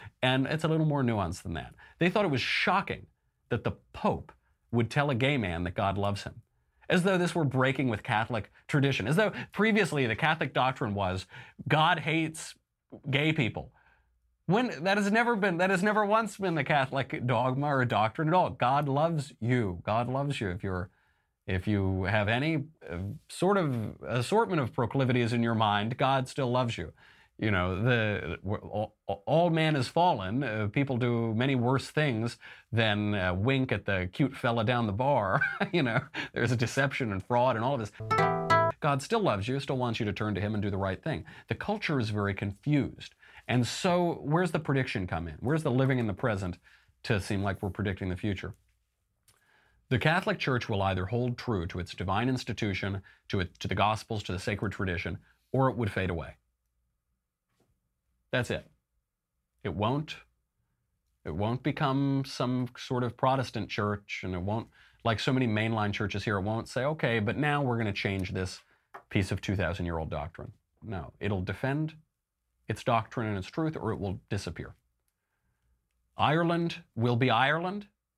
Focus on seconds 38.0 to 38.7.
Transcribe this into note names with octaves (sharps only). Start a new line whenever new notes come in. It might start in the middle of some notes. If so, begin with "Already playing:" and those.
Already playing: A2
A4
E3 B3 G4
A2 E4